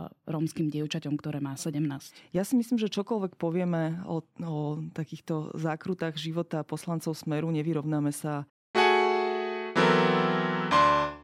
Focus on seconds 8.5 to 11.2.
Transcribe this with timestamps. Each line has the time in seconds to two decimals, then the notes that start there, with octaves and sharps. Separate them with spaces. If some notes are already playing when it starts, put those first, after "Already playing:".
8.75 A3 F#4 G#4 F#5 G#5 A5
9.76 E3 F#3 B3 C4 A4 A#4
10.71 D2 D4 C6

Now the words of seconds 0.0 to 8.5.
rómskym dievčaťom, ktoré má 17. Ja si myslím, že čokoľvek povieme o, o takýchto zákrutách života poslancov Smeru, nevyrovnáme sa